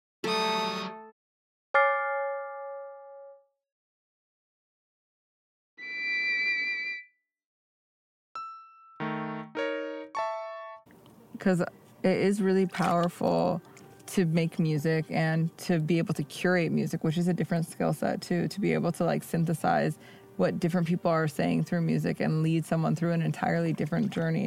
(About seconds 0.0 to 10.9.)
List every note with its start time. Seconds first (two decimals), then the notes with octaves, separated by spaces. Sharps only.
0.24 F#3 G3 A3 A4 D#6
1.74 C#5 G#5 D6 F6 A6 C7
5.85 B6 D7
8.35 E6
9.00 D#3 A3
9.55 D#4 A#4 C#5
10.15 E5 A5 C#6